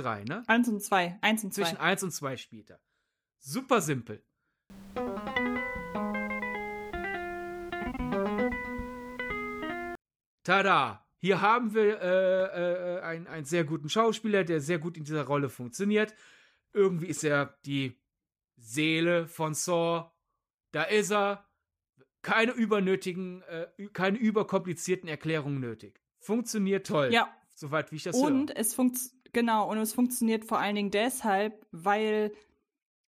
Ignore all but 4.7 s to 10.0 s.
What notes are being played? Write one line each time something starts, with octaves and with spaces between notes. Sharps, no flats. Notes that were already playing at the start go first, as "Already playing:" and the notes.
Already playing: G3
B3
G3
G#3
C4
B3 B4
G#4
C4 B4
F3
G#3
C5
C5
B4
G#4
G3 F4
G4
F4
F4
G#3
D#3 B3
C4
D#3 B3
G3 G4
G#3 G#4
B3 B4
C4 B4
B3
B3
B4
B3 G#4
D#4
F4